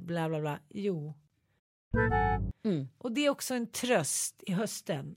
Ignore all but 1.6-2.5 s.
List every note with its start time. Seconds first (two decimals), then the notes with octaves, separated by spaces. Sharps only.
1.94 B1 A2 A#3 A4 B4 G6
2.09 G#1 F#2 A4 F#5 G#5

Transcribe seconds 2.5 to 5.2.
Och det är också en tröst i hösten.